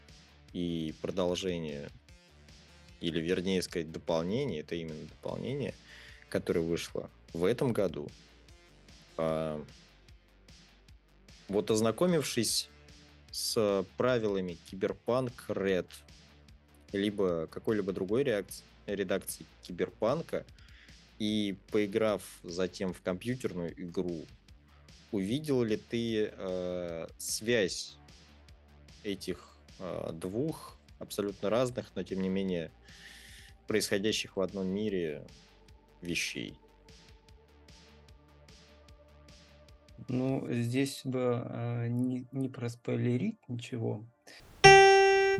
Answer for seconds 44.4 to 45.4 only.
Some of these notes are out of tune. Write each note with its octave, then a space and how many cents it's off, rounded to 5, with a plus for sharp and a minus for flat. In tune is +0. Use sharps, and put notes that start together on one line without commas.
G4 -10